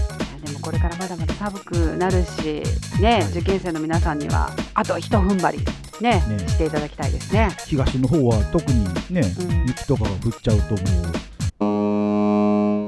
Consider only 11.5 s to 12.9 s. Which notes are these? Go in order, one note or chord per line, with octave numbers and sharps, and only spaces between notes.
G#2